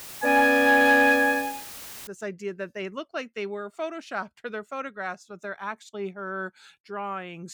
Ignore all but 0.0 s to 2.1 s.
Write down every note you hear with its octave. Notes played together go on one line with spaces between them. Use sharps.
B3 C#4 D5 G#5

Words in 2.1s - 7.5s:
this idea that they look like they were photoshopped or they're photographs but they're actually her drawings.